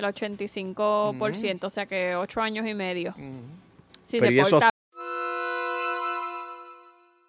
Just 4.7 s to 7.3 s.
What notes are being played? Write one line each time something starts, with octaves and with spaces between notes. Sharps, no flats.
F4 B4 E6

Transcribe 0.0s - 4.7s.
85%, o sea que 8 años y medio. Si Pero ¿y se porta